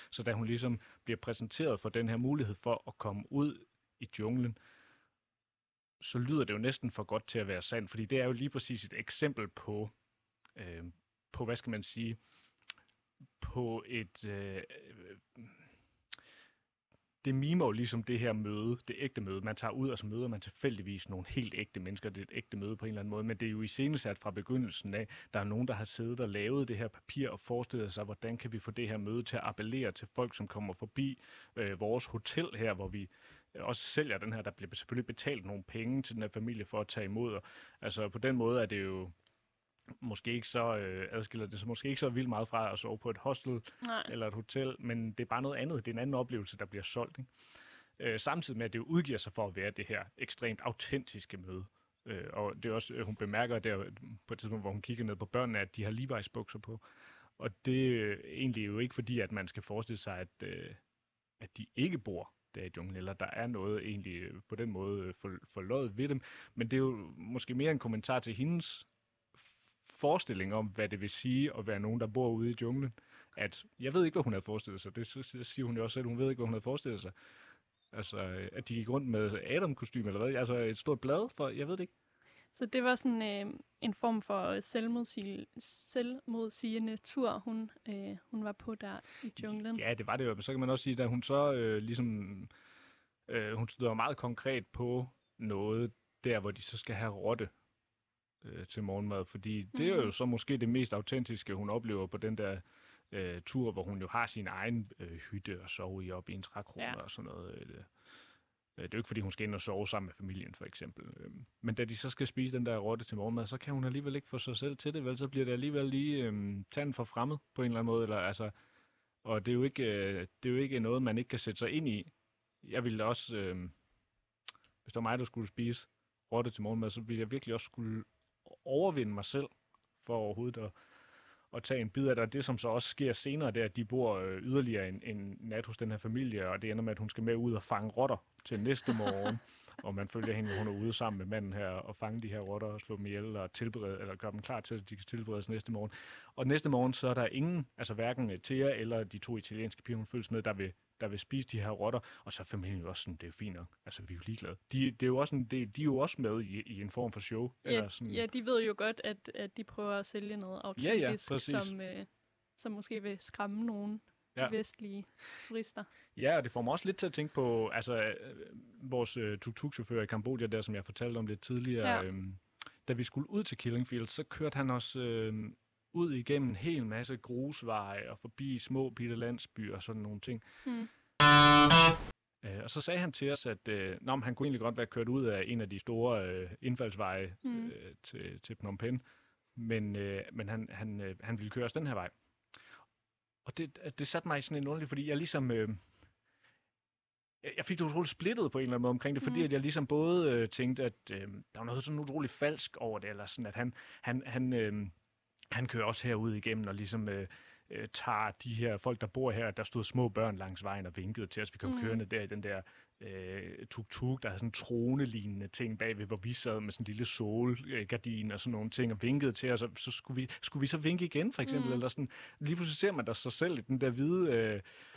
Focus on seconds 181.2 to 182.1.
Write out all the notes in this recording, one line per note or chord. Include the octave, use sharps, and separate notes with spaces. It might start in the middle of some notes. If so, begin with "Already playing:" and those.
Already playing: D3
E3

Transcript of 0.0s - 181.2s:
Så da hun ligesom bliver præsenteret for den her mulighed for at komme ud i junglen, så lyder det jo næsten for godt til at være sandt, fordi det er jo lige præcis et eksempel på, øh, på hvad skal man sige, på et... Øh, det mimer jo ligesom det her møde, det ægte møde. Man tager ud, og så møder man tilfældigvis nogle helt ægte mennesker. Det er et ægte møde på en eller anden måde, men det er jo i sat fra begyndelsen af. Der er nogen, der har siddet og lavet det her papir og forestillet sig, hvordan kan vi få det her møde til at appellere til folk, som kommer forbi øh, vores hotel her, hvor vi også sælger den her. Der bliver selvfølgelig betalt nogle penge til den her familie for at tage imod. Og, altså på den måde er det jo måske ikke så øh, adskiller det så måske ikke så vildt meget fra at sove på et hostel Nej. eller et hotel, men det er bare noget andet. Det er en anden oplevelse, der bliver solgt. Ikke? Øh, samtidig med, at det udgiver sig for at være det her ekstremt autentiske møde. Øh, og det er også, hun bemærker der på et tidspunkt, hvor hun kigger ned på børnene, at de har Levi's bukser på. Og det er egentlig jo ikke fordi, at man skal forestille sig, at, øh, at de ikke bor der i junglen, eller der er noget egentlig på den måde for, forløjet ved dem. Men det er jo måske mere en kommentar til hendes forestilling om, hvad det vil sige at være nogen, der bor ude i junglen. At jeg ved ikke, hvad hun havde forestillet sig. Det siger hun jo også selv. Hun ved ikke, hvad hun havde forestillet sig. Altså, at de gik rundt med adam kostume eller hvad? Altså et stort blad for, jeg ved det ikke. Så det var sådan øh, en form for selvmodsigende, selvmodsigende tur, hun, øh, hun var på der i junglen. Ja, det var det jo. Så kan man også sige, at hun så øh, ligesom... Øh, hun støder meget konkret på noget der, hvor de så skal have rotte øh, til morgenmad, fordi mm. det er jo mhm. så måske det mest autentiske, hun oplever på den der øh, tur, hvor hun jo har sin egen øh, hytte og sove i op i en trækrone ja. og sådan noget. Øh, øh, det er jo ikke, fordi hun skal ind og sove sammen med familien, for eksempel. Øh, men da de så skal spise den der rotte til morgenmad, så kan hun alligevel ikke få sig selv til det, vel? Så bliver det alligevel lige øh, tanden for fremmed på en eller anden måde. Eller, altså, og det er, jo ikke, øh, det er jo ikke noget, man ikke kan sætte sig ind i. Jeg ville også, øh, hvis det var mig, der skulle spise rotte til morgenmad, så ville jeg virkelig også skulle overvinde mig selv for overhovedet at, at tage en bid af det. Det, som så også sker senere, det er, at de bor øh, yderligere en, en nat hos den her familie, og det ender med, at hun skal med ud og fange rotter til næste morgen. og man følger hende, hun er ude sammen med manden her og fange de her rotter og slå dem ihjel og tilberede, eller gøre dem klar til, at de kan tilberedes næste morgen. Og næste morgen, så er der ingen, altså hverken Thea eller de to italienske piger, hun følges med, der vil der vil spise de her rotter, og så er familien jo også sådan, det er fint nok, altså vi er jo ligeglade. De, det er jo også en, det, de er jo også med i, i en form for show. Ja, eller sådan. ja, de ved jo godt, at, at de prøver at sælge noget autentisk, ja, ja, som, øh, som måske vil skræmme nogen ja. vestlige turister. Ja, og det får mig også lidt til at tænke på, altså øh, vores øh, tuk-tuk-chauffør i Kambodja, der som jeg fortalte om lidt tidligere, ja. øh, da vi skulle ud til Killing Fields, så kørte han også øh, ud igennem en hel masse grusveje og forbi små bitte landsbyer og sådan nogle ting. Mm.